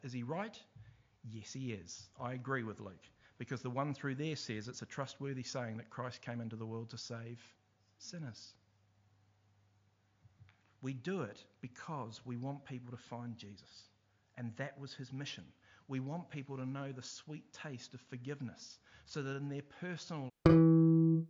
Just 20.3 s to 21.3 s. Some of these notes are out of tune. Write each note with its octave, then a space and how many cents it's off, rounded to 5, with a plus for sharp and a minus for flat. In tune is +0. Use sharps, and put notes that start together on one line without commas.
E3 -20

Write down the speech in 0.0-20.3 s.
Is he right? Yes, he is. I agree with Luke. Because the one through there says it's a trustworthy saying that Christ came into the world to save sinners. We do it because we want people to find Jesus. And that was his mission. We want people to know the sweet taste of forgiveness so that in their personal